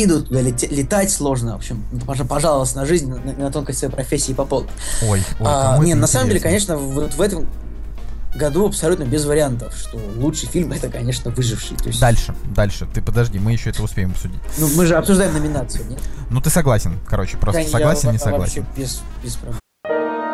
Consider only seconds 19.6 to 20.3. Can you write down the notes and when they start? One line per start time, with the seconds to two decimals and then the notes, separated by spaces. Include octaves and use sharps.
19.85 D#5
19.89 A#2 A3 D#4 A#4 D5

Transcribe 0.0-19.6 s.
идут, туда лете- летать сложно. В общем, пож- пожаловался на жизнь, на, на тонкость своей профессии по полной. Ой, ой, А, кому не, это на самом деле, конечно, вот в этом году абсолютно без вариантов, что лучший фильм это, конечно, выживший. То есть, Дальше, дальше. Ты подожди, мы еще это успеем обсудить. ну, мы же обсуждаем номинацию, нет? Ну ты согласен, короче, просто Да, я согласен, не во- согласен. Без, без проблем.